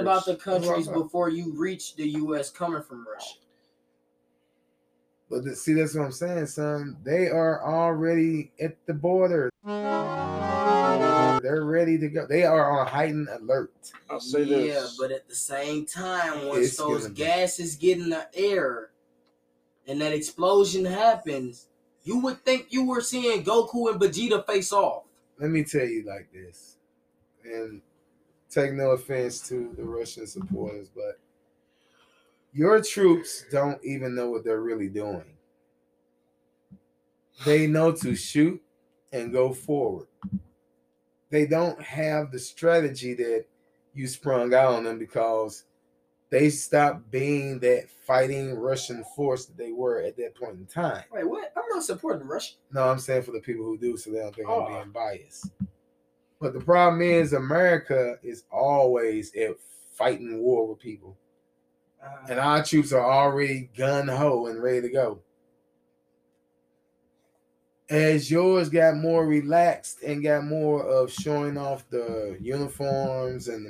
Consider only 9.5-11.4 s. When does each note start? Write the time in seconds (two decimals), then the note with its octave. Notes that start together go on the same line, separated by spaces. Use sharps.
9.66 G#3
9.83 C#4
9.91 E4
9.99 D#3 F4
10.16 F#2 F#4
10.33 G#3
10.40 G4
10.49 C#4
10.65 F#3 G#4
10.82 C3 A4
10.99 D#3 A4
11.15 C3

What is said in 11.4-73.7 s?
They're ready to go. They are on heightened alert. I'll say yeah, this. but at the same time, once It's those gonna be- gases get in the air and that explosion happens, you would think you were seeing Goku and Vegeta face off. Let me tell you like this, and take no offense to the Russian supporters, but your troops don't even know what they're really doing. They know to shoot and go forward. They don't have the strategy that you sprung out on them because they stopped being that fighting Russian force that they were at that point in time. Wait, what? I'm not supporting Russia. No, I'm saying for the people who do, so they don't think Oh. I'm being biased. But the problem is, America is always at fighting war with people, Uh, and our troops are already gun ho and ready to go. As yours got more relaxed and got more of showing off the uniforms and the